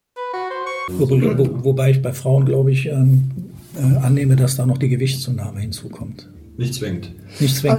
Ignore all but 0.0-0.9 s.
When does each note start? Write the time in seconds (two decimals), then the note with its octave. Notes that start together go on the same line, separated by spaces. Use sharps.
0.17 B4
0.33 F#4
0.51 C5
0.66 C#6